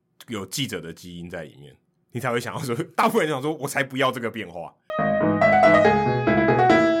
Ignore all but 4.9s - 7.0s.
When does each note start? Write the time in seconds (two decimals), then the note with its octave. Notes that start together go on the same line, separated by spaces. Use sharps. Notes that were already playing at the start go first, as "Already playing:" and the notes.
Already playing: D#5
4.99 G#1
5.21 G#2 E3
5.41 G#1 E5
5.52 F#5
5.63 G#2 E3 E5
5.74 D#5
5.85 C#2 G#4
6.06 B2
6.27 C#2 E4
6.37 E4
6.48 B2 G#4
6.59 F#4
6.69 D#2 E4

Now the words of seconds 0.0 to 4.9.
有记者的基因在里面，你才会想要说， 大部分人想说，我才不要这个变化。